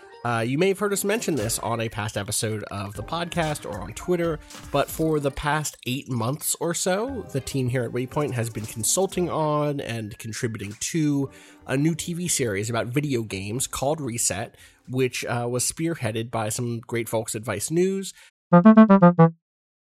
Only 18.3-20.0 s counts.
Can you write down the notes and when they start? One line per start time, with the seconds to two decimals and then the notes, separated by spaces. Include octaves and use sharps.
18.53 F3
18.65 A3
18.77 A3
18.90 G3
19.03 F3
19.19 E3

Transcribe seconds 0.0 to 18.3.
Uh, you may have heard us mention this on a past episode of the podcast or on Twitter, but for the past eight months or so, the team here at Waypoint has been consulting on and contributing to a new TV series about video games called Reset, which uh, was spearheaded by some great folks at Vice News